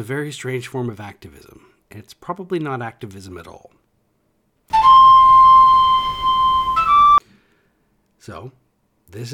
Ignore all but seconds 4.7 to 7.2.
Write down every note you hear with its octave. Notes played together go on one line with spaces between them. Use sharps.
A5
C6
E6
D6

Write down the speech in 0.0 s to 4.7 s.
a very strange form of activism. It's probably not activism at all.